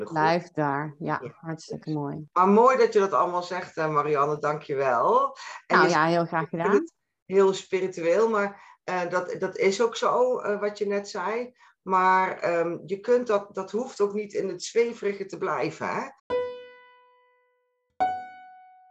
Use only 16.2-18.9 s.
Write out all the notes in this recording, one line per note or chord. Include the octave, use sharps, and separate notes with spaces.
B4
F#5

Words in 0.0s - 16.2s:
groep. Blijf daar, ja, ja. hartstikke mooi. Maar mooi dat je dat allemaal zegt, Marianne, dank je wel. En nou ja, heel graag gedaan. Heel spiritueel, maar dat, dat is ook zo, wat je net zei. Maar um, je kunt dat, dat hoeft ook niet in het zweverige te blijven.